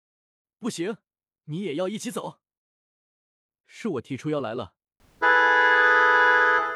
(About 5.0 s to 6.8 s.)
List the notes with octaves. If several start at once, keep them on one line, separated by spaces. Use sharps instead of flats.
E4 G#4 A4 B4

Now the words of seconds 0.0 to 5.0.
不行，你也要一起走。是我提出要来了，